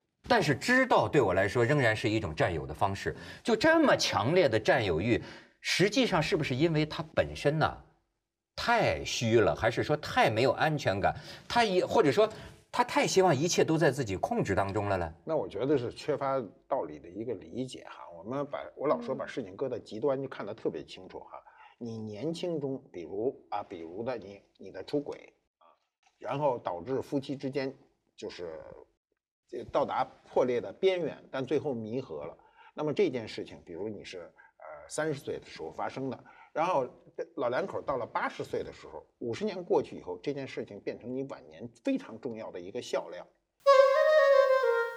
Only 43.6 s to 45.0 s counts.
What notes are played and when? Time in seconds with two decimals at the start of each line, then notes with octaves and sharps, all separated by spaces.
43.66 C#5
43.73 C5
43.84 C#5
43.96 D#5
44.06 D#5
44.19 C#5
44.33 C5
44.48 C5
44.63 A#4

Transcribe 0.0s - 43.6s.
但是知道对我来说仍然是一种占有的方式。就这么强烈的占有欲，实际上是不是因为他本身呢太虚了，还是说太没有安全感？他也或者说他太希望一切都在自己控制当中了呢？那我觉得是缺乏道理的一个理解哈。我们把我老说把事情搁到极端，就看得特别清楚哈。你年轻中，比如啊，比如的你你的出轨啊，然后导致夫妻之间就是呃到达破裂的边缘，但最后弥合了。那么这件事情，比如你是三十岁的时候发生的，然后老两口到了八十岁的时候，五十年过去以后，这件事情变成你晚年非常重要的一个笑料。